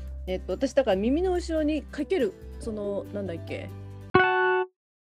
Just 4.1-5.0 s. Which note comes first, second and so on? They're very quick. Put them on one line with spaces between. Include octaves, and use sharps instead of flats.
F#4 F#5 A5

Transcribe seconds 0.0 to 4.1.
えっと私だから耳の後ろにかけるそのなんだっけ